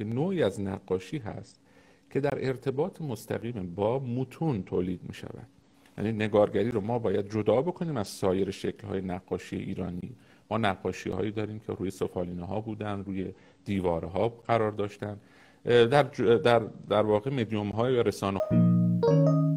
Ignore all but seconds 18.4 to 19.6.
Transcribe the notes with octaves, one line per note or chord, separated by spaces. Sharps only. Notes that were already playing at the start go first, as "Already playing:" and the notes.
Already playing: D#5
A#2 F3 A#3 D#4
A#4
D#3 C#4 C#5
D#5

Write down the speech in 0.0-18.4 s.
که نوعی از نقاشی هست که در ارتباط مستقیم با متون تولید می شود یعنی نگارگری رو ما باید جدا بکنیم از سایر شکل های نقاشی ایرانی. ما نقاشی هایی داریم که روی سفالینه ها بودن روی دیواره ها قرار داشتن. در, در, در واقع مدیوم های یا رسانه